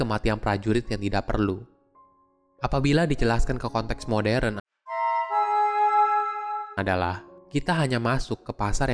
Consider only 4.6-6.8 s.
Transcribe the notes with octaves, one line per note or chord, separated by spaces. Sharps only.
E5 A#5 C6
G#4 E6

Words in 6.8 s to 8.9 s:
adalah, kita hanya masuk ke pasar